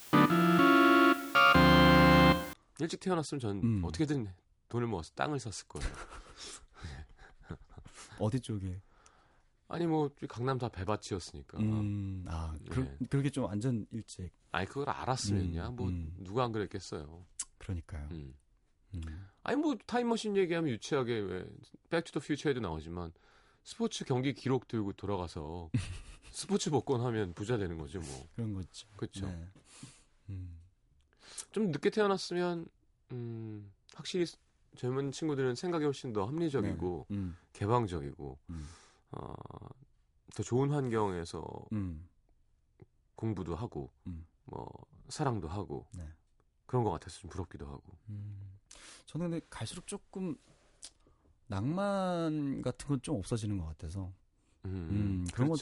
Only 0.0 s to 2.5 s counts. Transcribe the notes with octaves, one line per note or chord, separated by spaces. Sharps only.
D3 F#3 A3 B3 D4 D#4
F3 E4
C#4 E4 F4
C#5 F5 D6 D#6 F6
D2 F3 C4 C5 G5